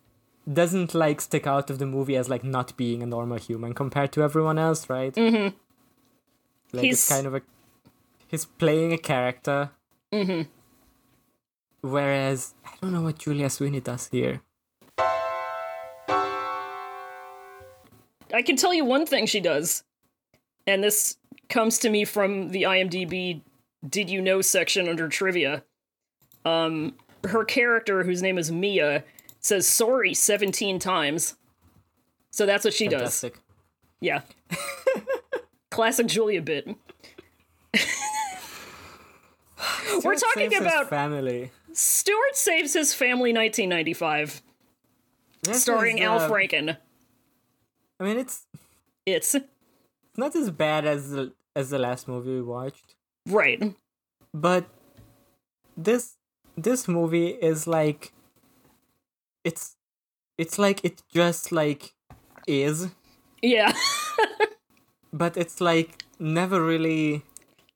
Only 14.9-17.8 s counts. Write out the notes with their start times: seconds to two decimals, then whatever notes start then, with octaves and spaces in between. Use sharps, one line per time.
14.98 C5 E5 F#5 A5 C6
16.08 G4 C5 F#5 A5 C#6 E6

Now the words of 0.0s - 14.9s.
doesn't like stick out of the movie as like not being a normal human compared to everyone else, right? Mm-hmm. Like He's- it's kind of a he's playing a character. Mm-hmm. Whereas I don't know what Julia Sweeney does here.